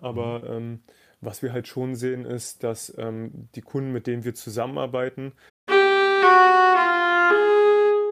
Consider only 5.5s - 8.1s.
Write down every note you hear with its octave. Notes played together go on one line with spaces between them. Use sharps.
G4
F#4
F4
G#4